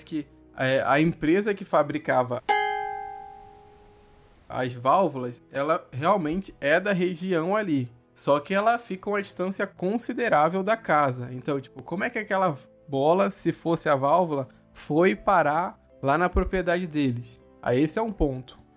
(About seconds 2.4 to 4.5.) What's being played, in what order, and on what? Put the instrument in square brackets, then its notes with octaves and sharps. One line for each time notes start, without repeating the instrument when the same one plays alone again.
[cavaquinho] G#4 G5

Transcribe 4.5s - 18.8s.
as válvulas, ela realmente é da região ali. Só que ela fica uma distância considerável da casa. Então, tipo, como é que aquela bola, se fosse a válvula, foi parar lá na propriedade deles? Aí esse é um ponto.